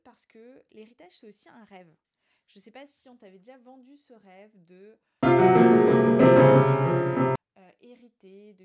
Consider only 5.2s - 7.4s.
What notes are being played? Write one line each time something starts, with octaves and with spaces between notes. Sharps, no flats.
C3 F4 F5
F#3 F#4
F3 A#3
G#3
C3 A#3
A#3
C3 F3 C4
C#3 C#4
C3
F3
C3